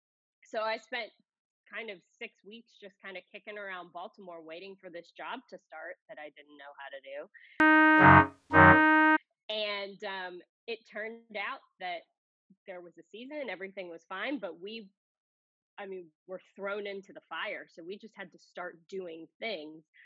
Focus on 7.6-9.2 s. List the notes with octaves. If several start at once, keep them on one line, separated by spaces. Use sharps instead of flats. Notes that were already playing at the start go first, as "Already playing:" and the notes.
Already playing: D#4
F#2 C#3 F#3
F#2 D#3 F#3 D#4